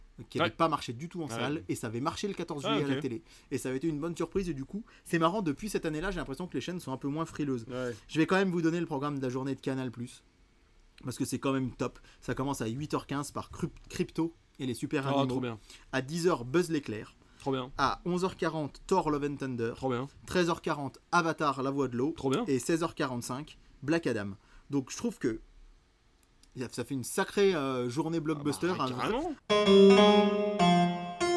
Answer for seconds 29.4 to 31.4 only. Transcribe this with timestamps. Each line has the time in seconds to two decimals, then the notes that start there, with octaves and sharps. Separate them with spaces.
29.50 G#3
29.66 G3
29.90 B3
29.97 G#3
30.60 F3
31.21 F4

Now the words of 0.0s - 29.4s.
qui n'avait Ouais. pas marché du tout en Ouais. salle, et ça avait marché le 14 Ah, juillet à la télé. Et ça avait été une bonne surprise, et du coup, c'est marrant, depuis cette année-là, j'ai l'impression que les chaînes sont un peu moins frileuses. Ouais. Je vais quand même vous donner le programme de la journée de Canal+, parce que c'est quand même top. Ça commence à 8h15 par Cryp- Crypto et les super Ah, animaux. trop bien. À 10h, Buzz l'éclair. Trop bien. À 11h40, Thor Love and Thunder. Trop bien. 13h40, Avatar La Voix de l'eau. Trop bien. Et 16h45, Black Adam. Donc je trouve que ça fait une sacrée euh, journée blockbuster, Ah bah, un, vrai, carrément.